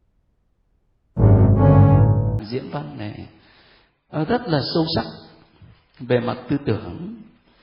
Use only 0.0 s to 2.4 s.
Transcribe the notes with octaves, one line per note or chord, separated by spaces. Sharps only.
G#1 F#2 C3
G#1 G2 D3 C#4
A1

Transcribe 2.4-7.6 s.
diễn văn này. Rất là sâu sắc về mặt tư tưởng